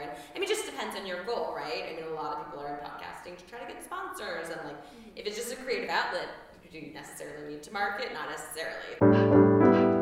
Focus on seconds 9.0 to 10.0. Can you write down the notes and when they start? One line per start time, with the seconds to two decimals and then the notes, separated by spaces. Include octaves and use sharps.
9.01 A2 G3 D4
9.31 A2 G3 D4
9.60 G3 B3 E4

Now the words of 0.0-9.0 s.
And I mean, it just depends on your goal, right? I mean, a lot of people are in podcasting to try to get sponsors, and like if it's just a creative outlet, you do you necessarily need to market? Not necessarily.